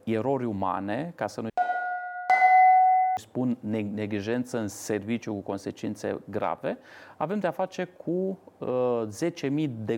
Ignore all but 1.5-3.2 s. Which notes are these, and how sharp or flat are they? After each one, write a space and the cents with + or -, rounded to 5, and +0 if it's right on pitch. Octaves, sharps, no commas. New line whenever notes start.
F#5 -45
F#5 +15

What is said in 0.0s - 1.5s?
erori umane, ca să nu